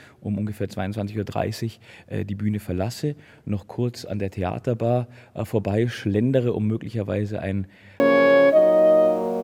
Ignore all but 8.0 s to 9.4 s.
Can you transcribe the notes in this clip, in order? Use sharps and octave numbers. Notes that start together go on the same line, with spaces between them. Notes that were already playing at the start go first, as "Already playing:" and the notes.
Already playing: F#2 C#3 F3 A#3 C#4 C#5
A#2 F#3 A#3 D#4 D#5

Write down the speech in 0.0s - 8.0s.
um ungefähr 22.30 Uhr äh, die Bühne verlasse, noch kurz an der Theaterbar äh, vorbei schlendere, um möglicherweise ein